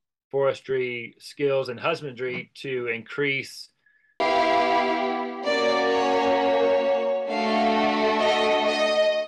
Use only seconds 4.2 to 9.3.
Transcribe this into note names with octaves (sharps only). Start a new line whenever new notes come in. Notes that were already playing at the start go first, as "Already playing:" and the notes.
Already playing: B3 E4 G4 F5
A#3 C#4 F#4 D5
C#5
C#5
A3 D4 F#4 A4 F5
D#5
D#5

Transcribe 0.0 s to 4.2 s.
forestry skills and husbandry to increase